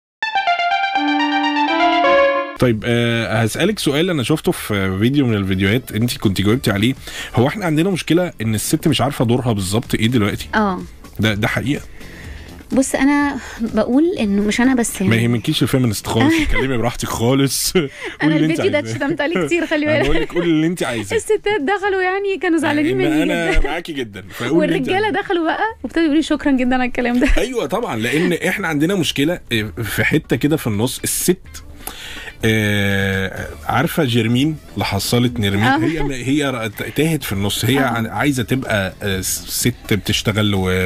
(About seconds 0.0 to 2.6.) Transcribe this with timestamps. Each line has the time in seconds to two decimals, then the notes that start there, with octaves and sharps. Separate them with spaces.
0.22 A5
0.35 G5
0.47 F5
0.59 F5
0.71 G5
0.83 G5
0.95 D4 G5
1.08 G5
1.19 A#5
1.32 G5
1.43 A#5
1.56 A5
1.68 E4 G5
1.80 F5
1.92 F5
2.04 F4 C#5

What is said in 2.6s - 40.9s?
طيب آه هسألك سؤال أنا شفته في فيديو من الفيديوهات انت كنت جاوبتي عليه. هو إحنا عندنا مشكلة إن الست مش عارفة دورها بالظبط إيه دلوقتي؟ آه. ده ده حقيقة. بص أنا بقول إنه مش أنا بس ما يعني. يهمكيش ال feminist خالص اتكلمي براحتك خالص. أنا الفيديو ده. اتشتمت عليه كتير خلي بالك. أنا بقول لك قولي اللي أنت عايزاه. الستات دخلوا يعني كانوا زعلانين مني أنا معاكي جدا. والرجالة. دخلوا بقى وابتدوا يقولوا لي شكرا جدا على الكلام ده. أيوه طبعا لأن إحنا عندنا مشكلة في حتة كده في النص. الست آه عارفة جيرمين اللي حصلت نرمين آه. هي هي تاهت في النص هي آه. عايزة تبقى آه، ست بتشتغل.